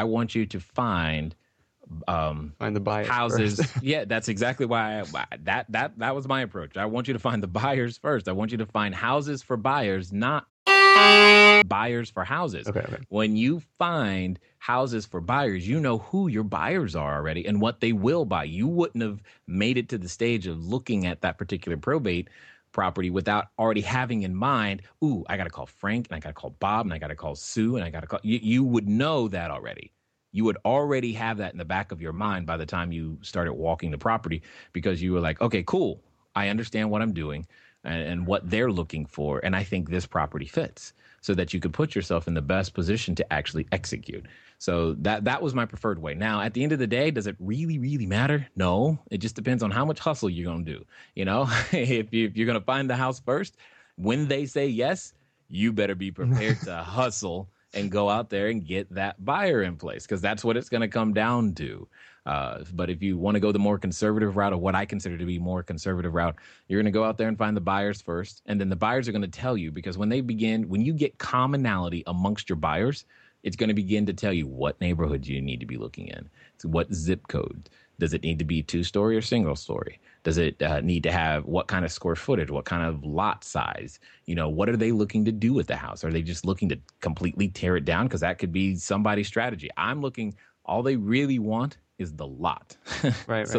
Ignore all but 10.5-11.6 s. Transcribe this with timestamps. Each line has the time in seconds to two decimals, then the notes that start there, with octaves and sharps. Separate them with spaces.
10.67 G4
10.96 G#3